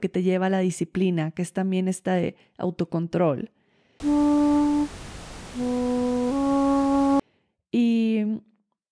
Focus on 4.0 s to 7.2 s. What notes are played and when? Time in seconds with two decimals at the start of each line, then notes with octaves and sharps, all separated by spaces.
4.03 D4
5.55 B3
6.31 C#4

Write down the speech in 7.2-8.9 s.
Y